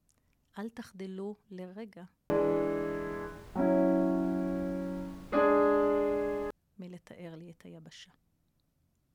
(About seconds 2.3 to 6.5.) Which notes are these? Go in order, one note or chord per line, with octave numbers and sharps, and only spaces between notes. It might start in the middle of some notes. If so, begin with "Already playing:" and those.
Already playing: E3 G#3 D4
F#3 C#4 E4
G#3 D4 G#4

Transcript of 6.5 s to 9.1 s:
מלתאר לי את היבשה.